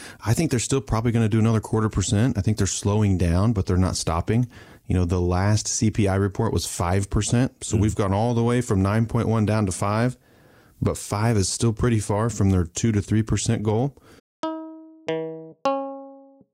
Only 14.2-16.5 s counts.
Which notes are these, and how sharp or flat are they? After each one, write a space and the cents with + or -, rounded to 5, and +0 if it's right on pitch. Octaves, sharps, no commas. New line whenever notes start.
D#4 +45
E3 -45
C#4 -25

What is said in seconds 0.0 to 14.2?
I think they're still probably going to do another quarter percent. I think they're slowing down, but they're not stopping. You know, the last CPI report was five percent, so mm-hmm. we've gone all the way from nine point one down to five, but five is still pretty far from their two to three percent goal,